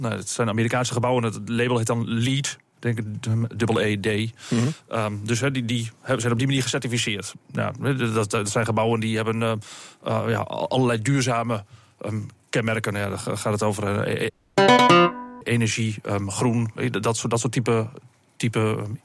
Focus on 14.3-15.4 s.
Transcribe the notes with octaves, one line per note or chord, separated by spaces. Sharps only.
G3
B3
B3
F3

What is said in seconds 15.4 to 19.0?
energie, um, groen, dat soort, dat soort type, type